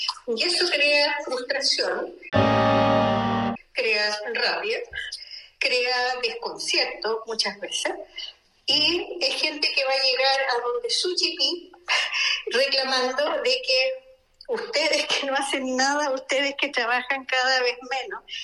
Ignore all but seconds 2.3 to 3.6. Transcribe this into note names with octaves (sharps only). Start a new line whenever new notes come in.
A1 G3 A#3 C#4 D5 D#5